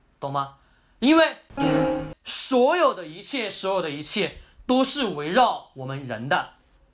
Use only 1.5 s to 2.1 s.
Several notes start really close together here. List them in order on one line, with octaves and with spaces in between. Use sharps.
C#4 D#3 C4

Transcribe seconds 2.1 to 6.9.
所有的一切，所有的一切都是围绕我们人的，